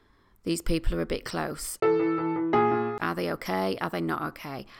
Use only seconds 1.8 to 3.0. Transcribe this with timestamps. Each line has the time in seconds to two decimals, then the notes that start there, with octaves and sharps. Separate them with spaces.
1.82 E3 A4
2.00 E3
2.18 E3
2.36 E3
2.53 A#2 G#4
2.71 A#2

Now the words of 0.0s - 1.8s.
these people are a bit close.